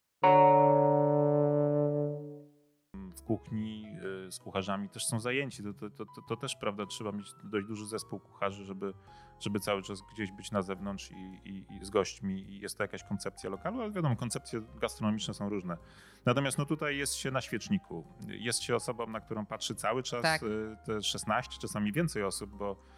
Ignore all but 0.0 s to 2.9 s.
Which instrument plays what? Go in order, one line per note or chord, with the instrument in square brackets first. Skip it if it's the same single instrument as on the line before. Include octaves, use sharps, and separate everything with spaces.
[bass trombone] D3 [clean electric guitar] C#5 F#5 A#5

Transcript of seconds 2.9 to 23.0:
w kuchni e, z kucharzami, też są zajęci. To, to, to, to, to też prawda, trzeba mieć dość duży zespół kucharzy, żeby, żeby cały czas gdzieś być na zewnątrz i, i, i z gośćmi. I jest to jakaś koncepcja lokalu, ale wiadomo, koncepcje gastronomiczne są różne. Natomiast no tutaj jest się na świeczniku. Jest się osobą, na którą patrzy cały czas, Tak. e, te 16, czasami więcej osób, bo